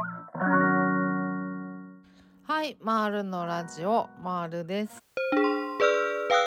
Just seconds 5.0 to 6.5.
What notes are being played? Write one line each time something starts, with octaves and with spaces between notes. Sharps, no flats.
C5
D4 G#4
C6
G#4 B4 D5 E6 F6
B4 F5 G5 D#6 E6 F#6